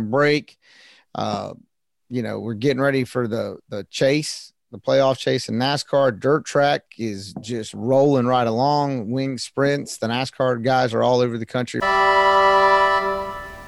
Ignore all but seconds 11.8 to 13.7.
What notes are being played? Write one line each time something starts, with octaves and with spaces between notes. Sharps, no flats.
G3 D5 E5 B5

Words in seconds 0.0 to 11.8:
a break. Uh, you know, we're getting ready for the the chase, the playoff chase in NASCAR. Dirt track is just rolling right along. Wing sprints. The NASCAR guys are all over the country